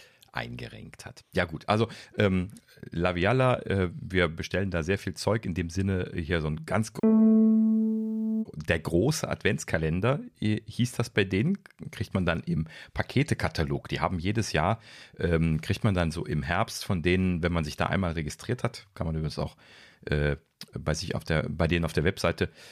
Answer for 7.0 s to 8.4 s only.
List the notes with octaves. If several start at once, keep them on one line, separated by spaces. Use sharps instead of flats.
A3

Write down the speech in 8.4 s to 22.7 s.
der große Adventskalender äh, hieß das bei denen kriegt man dann im Paketekatalog. Die haben jedes Jahr ähm, kriegt man dann so im Herbst von denen, wenn man sich da einmal registriert hat, kann man übrigens auch äh, bei sich auf der, bei denen auf der Webseite